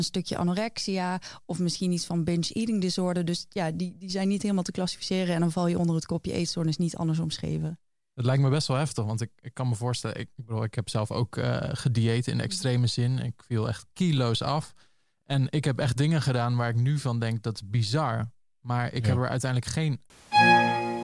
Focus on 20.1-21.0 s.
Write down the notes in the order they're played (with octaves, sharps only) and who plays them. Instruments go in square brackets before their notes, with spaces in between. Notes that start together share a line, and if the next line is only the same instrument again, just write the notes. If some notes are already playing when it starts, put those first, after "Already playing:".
[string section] A#2 F3 G#5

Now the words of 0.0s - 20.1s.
een stukje anorexia of misschien iets van binge eating disorder. Dus ja, die, die zijn niet helemaal te klassificeren en dan val je onder het kopje eetstoornis niet anders omschreven. Het lijkt me best wel heftig, want ik, ik kan me voorstellen, ik, ik bedoel, ik heb zelf ook uh, gedieet in extreme zin. Ik viel echt kilo's af. En ik heb echt dingen gedaan waar ik nu van denk dat is bizar. Maar ik ja. heb er uiteindelijk geen